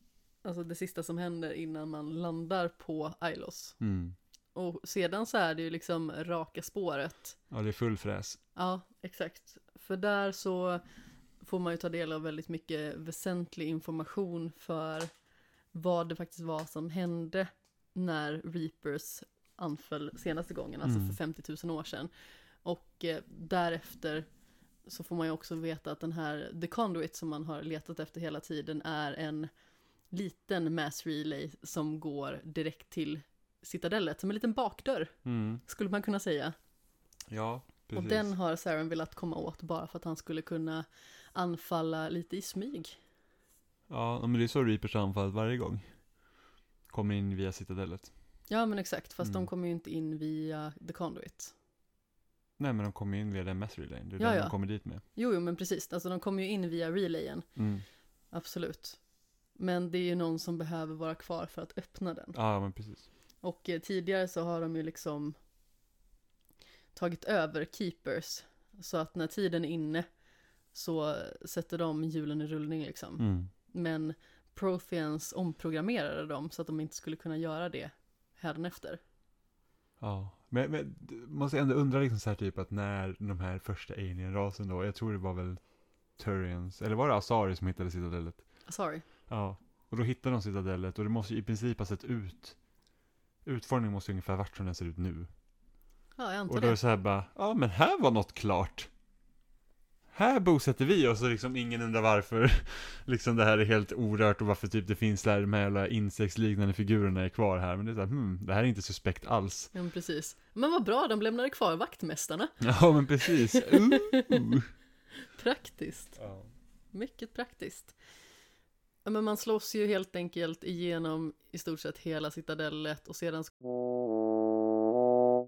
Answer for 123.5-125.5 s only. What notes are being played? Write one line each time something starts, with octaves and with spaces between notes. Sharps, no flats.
B2
A2
B2